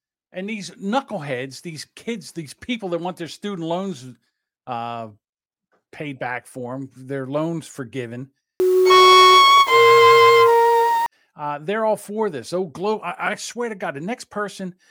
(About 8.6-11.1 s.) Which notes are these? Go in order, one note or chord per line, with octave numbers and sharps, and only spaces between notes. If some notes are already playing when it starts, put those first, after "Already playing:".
Already playing: F#4
C#6
A#4 C6
A#5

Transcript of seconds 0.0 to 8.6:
And these knuckleheads, these kids, these people that want their student loans uh, paid back for them, their loans forgiven,